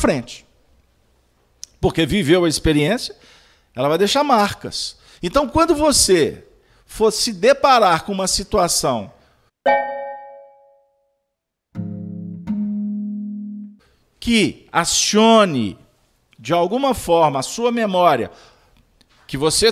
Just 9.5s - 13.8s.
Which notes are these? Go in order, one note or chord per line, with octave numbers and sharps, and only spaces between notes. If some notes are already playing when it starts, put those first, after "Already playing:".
C#5 E5 G#5
G#2 F3
G#3 B3